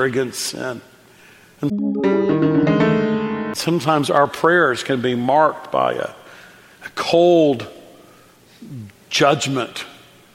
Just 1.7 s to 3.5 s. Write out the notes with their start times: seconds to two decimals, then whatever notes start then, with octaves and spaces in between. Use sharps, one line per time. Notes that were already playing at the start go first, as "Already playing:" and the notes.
Already playing: G#3
1.78 C#4
1.95 G#4
2.04 G3
2.12 E4
2.29 D#3 E4
2.42 D#3 C#4
2.54 D3
2.63 E3 G#3
2.80 G#3 A3